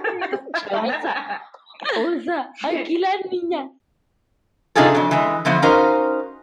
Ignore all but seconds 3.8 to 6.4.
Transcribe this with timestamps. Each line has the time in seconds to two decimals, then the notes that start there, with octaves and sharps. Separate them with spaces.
4.75 C3 D4 D#4 F4 G#4 A4
4.95 F2 F#3
5.11 E3 G#3
5.45 D3 E3 F3 B3
5.62 C#4 D#4 F#4 A#4 C5 F5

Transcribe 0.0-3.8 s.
Chaviza. O sea, aquí la niña.